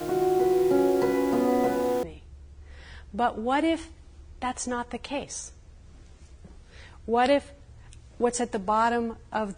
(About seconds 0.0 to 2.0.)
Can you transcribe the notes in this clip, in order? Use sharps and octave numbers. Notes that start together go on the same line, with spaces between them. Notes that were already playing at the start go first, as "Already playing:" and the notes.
Already playing: D#3 F4
F#4
B4
C#4
B4
B3
B3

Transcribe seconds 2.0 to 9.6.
me. But what if that's not the case? What if what's at the bottom of